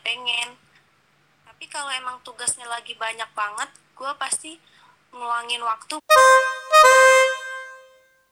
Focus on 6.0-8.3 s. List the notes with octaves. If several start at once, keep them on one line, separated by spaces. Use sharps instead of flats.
D#5
C5
D#5
C5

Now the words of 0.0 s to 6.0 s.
pengen. Tapi kalau emang tugasnya lagi banyak banget gue pasti ngeluangin waktu